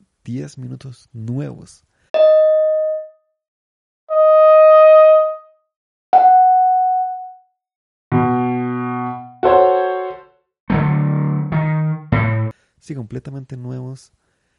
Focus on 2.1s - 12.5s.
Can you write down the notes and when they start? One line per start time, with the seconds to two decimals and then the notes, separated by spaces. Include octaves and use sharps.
2.14 D#5
4.12 D#5
6.13 F#5
8.12 B2
9.43 F#4 A4 C5 C#5
10.70 D3 F#3 A3
11.52 D#3
12.12 A2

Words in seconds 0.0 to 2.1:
10 minutos nuevos,